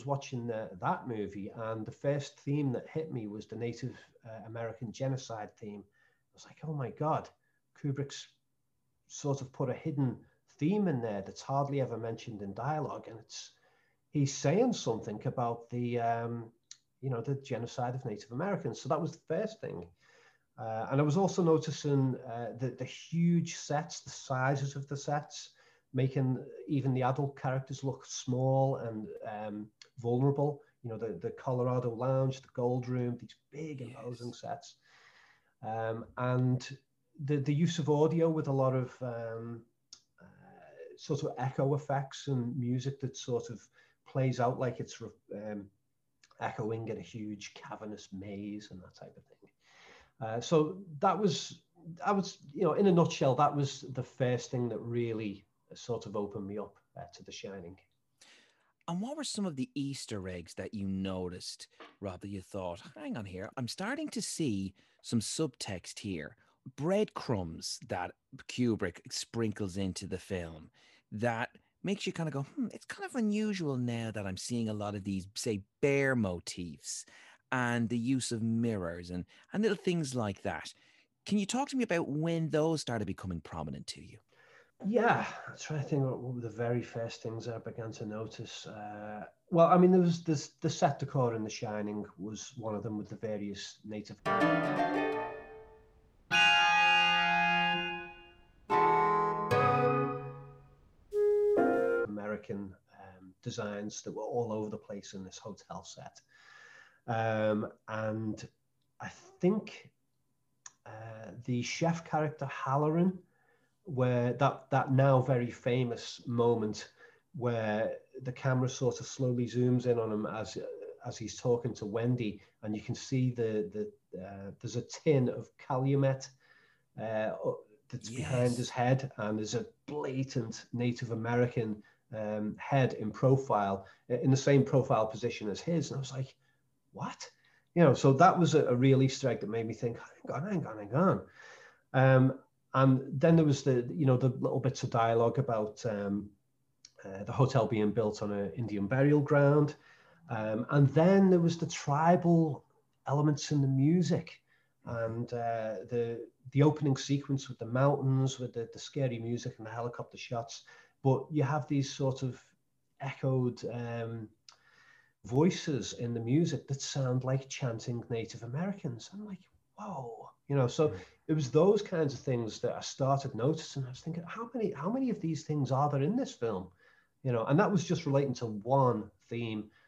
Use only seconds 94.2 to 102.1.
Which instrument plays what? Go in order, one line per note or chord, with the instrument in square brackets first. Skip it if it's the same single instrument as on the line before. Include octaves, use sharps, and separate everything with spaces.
[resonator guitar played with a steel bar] A#2 G3 A3 A#3
E3 F3 B3 D#4 F4 D5
D3 F#3 G3
D4 F#4 C5 D#5 F5
G4 A4 D#5
A#2
[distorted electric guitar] F3 [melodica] G#5 [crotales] F#6 D#7 F7
[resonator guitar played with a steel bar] E3 F#4 A4 [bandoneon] G#3
[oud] C#3 [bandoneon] B3 [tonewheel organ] B4 D#6
[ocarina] G#4
[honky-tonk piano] C4 F4 [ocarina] A#4